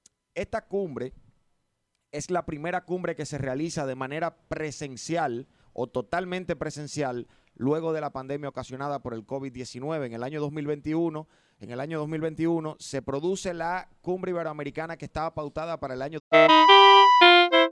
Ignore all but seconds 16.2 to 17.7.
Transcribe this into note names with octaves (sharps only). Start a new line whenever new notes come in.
D#3 E5
D#4 B5
G4
F4
E4 C5